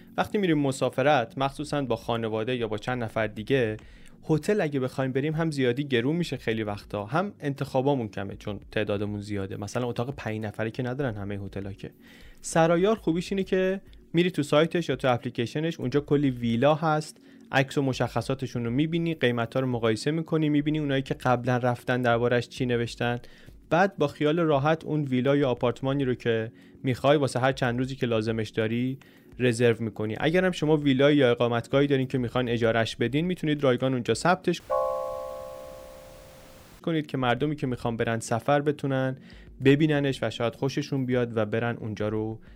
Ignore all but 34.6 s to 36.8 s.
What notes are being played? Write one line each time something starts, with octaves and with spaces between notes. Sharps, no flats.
C5 D5 E5 G#5 C6 C#6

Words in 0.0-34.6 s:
وقتی میریم مسافرت مخصوصا با خانواده یا با چند نفر دیگه هتل اگه بخوایم بریم هم زیادی گرون میشه خیلی وقتا. هم انتخابامون کمه چون تعدادمون زیاده. مثلا اتاق 5 نفره که ندارن همه هتل‌ها که. سرایار خوبیش اینه که میری تو سایتش یا تو اپلیکیشنش اونجا کلی ویلا هست. عکس و مشخصاتشون رو می‌بینی قیمت ها رو مقایسه می‌کنی می‌بینی اونایی که قبلا رفتن دربارش چی نوشتن. بعد با خیال راحت اون ویلا یا آپارتمانی رو که می‌خوای واسه هر چند روزی که لازمش داری رزرو می‌کنی. اگر هم شما ویلای یا اقامتگاهی دارین که می‌خواین اجارش بدین می‌تونید رایگان اونجا ثبتش